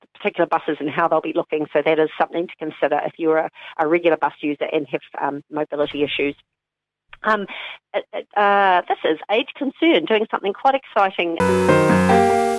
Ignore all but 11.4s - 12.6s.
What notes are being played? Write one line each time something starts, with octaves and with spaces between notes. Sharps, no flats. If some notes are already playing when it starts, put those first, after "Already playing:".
Already playing: F#2 B4
F#3
D#3 C5
F#2
A#3 G4
A#3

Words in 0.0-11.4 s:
particular buses and how they'll be looking. So that is something to consider if you're a, a regular bus user and have um, mobility issues. Um, uh, this is Age Concern doing something quite exciting.